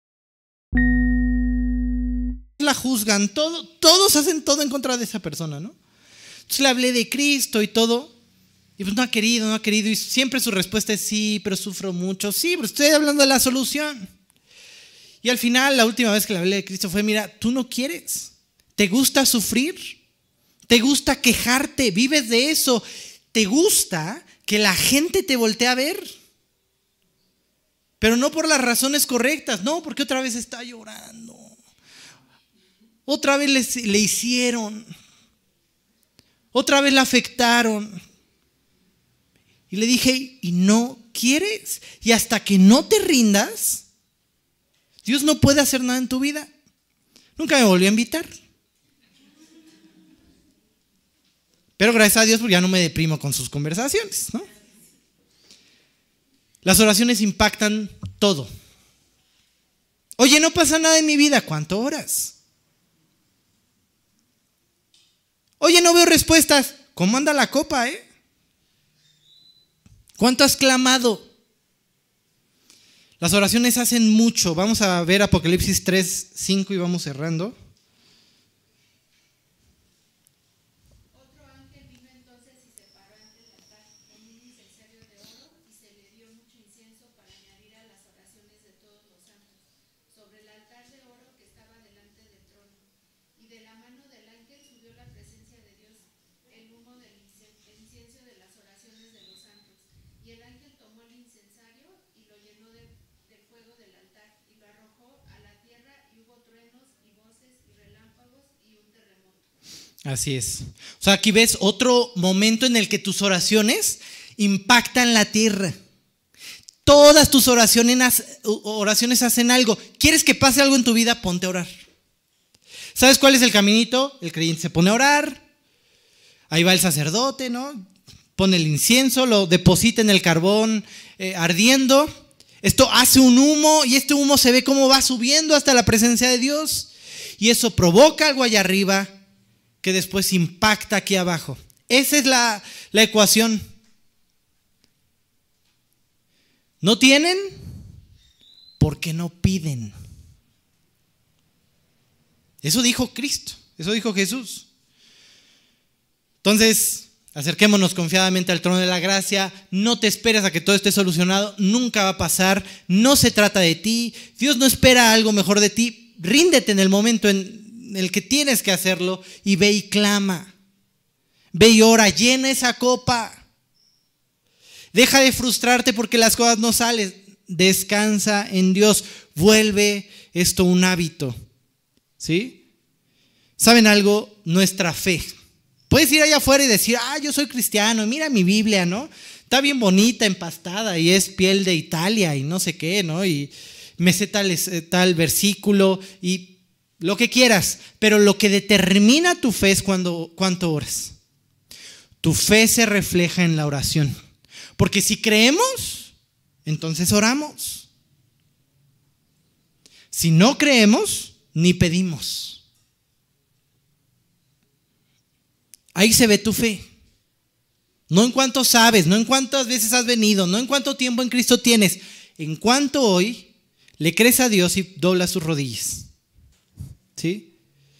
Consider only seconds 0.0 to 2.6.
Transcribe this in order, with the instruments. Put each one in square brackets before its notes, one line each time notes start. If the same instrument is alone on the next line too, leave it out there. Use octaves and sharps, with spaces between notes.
[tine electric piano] G#1 B3 A#6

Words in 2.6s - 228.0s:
la juzgan, todo, todos hacen todo en contra de esa persona, ¿no? Entonces le hablé de Cristo y todo. Y pues no ha querido, no ha querido. Y siempre su respuesta es sí, pero sufro mucho. Sí, pero estoy hablando de la solución. Y al final, la última vez que le hablé de Cristo fue, mira, tú no quieres. ¿Te gusta sufrir? ¿Te gusta quejarte? ¿Vives de eso? ¿Te gusta que la gente te voltee a ver? Pero no por las razones correctas, no, porque otra vez está llorando. Otra vez le, le hicieron. Otra vez la afectaron. Y le dije, ¿y no quieres? Y hasta que no te rindas, Dios no puede hacer nada en tu vida. Nunca me volvió a invitar. Pero gracias a Dios, porque ya no me deprimo con sus conversaciones, ¿no? Las oraciones impactan todo. Oye, no pasa nada en mi vida. ¿Cuánto horas? Oye, no veo respuestas. ¿Cómo anda la copa, eh? ¿Cuánto has clamado? Las oraciones hacen mucho. Vamos a ver Apocalipsis 3, 5 y vamos cerrando. Otro ángel vino entonces y se paró ante el altar con un incensario de oro y se le dio mucho incienso para añadir a las oraciones de todos los santos sobre el altar de oro que estaba delante del trono. Y de la mano del ángel subió la presencia de Dios, el humo del incen- el incienso de las oraciones de los santos. Y el ángel tomó el incensario y lo llenó de- del fuego del altar y lo arrojó a la tierra y hubo truenos y voces y relámpagos y un terremoto. Así es. O sea, aquí ves otro momento en el que tus oraciones impactan la tierra. Todas tus oraciones, oraciones hacen algo. ¿Quieres que pase algo en tu vida? Ponte a orar. ¿Sabes cuál es el caminito? El creyente se pone a orar. Ahí va el sacerdote, ¿no? Pone el incienso, lo deposita en el carbón eh, ardiendo. Esto hace un humo y este humo se ve cómo va subiendo hasta la presencia de Dios. Y eso provoca algo allá arriba que después impacta aquí abajo. Esa es la, la ecuación. ¿No tienen? Porque no piden. Eso dijo Cristo, eso dijo Jesús. Entonces, acerquémonos confiadamente al trono de la gracia, no te esperes a que todo esté solucionado, nunca va a pasar, no se trata de ti, Dios no espera algo mejor de ti, ríndete en el momento en el que tienes que hacerlo y ve y clama, ve y ora, llena esa copa, deja de frustrarte porque las cosas no salen, descansa en Dios, vuelve esto un hábito, ¿sí? ¿Saben algo? Nuestra fe. Puedes ir allá afuera y decir, ah, yo soy cristiano, mira mi Biblia, ¿no? está bien bonita, empastada y es piel de Italia y no sé qué, ¿no? Y me sé tal, eh, tal versículo y lo que quieras, pero lo que determina tu fe es cuando, cuánto oras. Tu fe se refleja en la oración. Porque si creemos, entonces oramos. Si no creemos, ni pedimos. Ahí se ve tu fe. No en cuánto sabes, no en cuántas veces has venido, no en cuánto tiempo en Cristo tienes, en cuánto hoy le crees a Dios y doblas sus rodillas. ¿Sí?